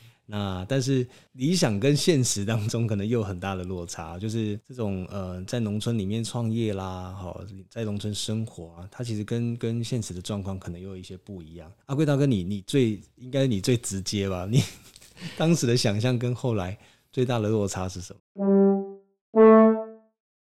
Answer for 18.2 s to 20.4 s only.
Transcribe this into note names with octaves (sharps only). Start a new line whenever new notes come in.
G3
A3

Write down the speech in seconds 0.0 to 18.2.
那但是理想跟现实当中可能又有很大的落差，就是这种呃在农村里面创业啦，好在农村生活啊，它其实跟跟现实的状况可能又有一些不一样。阿贵大哥，你你最应该你最直接吧？你当时的想象跟后来最大的落差是什么？